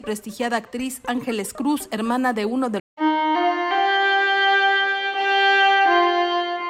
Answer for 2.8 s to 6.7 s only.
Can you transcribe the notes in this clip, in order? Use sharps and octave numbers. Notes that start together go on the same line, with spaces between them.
D#4
F4
G4
G4
F4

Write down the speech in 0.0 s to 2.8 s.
prestigiada actriz Ángeles Cruz, hermana de uno de